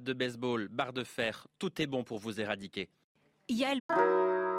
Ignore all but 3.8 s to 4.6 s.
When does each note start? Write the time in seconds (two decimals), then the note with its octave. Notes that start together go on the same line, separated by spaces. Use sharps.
3.89 E4
3.92 D#4
3.95 F#3
3.98 A#4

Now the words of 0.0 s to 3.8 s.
de baseball, barre de fer, tout est bon pour vous éradiquer. Yael